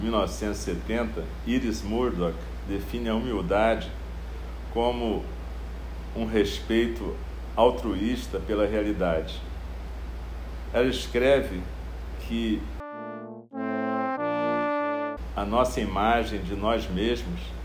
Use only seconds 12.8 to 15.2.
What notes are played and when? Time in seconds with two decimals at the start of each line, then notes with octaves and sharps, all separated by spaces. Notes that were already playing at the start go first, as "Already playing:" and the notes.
Already playing: D4
12.91 A#2 A3
13.53 A2 A3 C4
14.16 A#2 F3 A#3 D4
14.79 A2 A3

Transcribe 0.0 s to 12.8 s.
1970, Iris Murdoch define a humildade como um respeito altruísta pela realidade. Ela escreve que